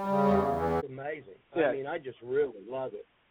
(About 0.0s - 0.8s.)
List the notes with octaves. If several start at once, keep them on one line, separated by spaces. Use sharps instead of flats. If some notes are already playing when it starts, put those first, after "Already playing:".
Already playing: G3
C#3
E2
E2
E3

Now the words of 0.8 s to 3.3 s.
amazing. Yeah. I mean, I just really love it.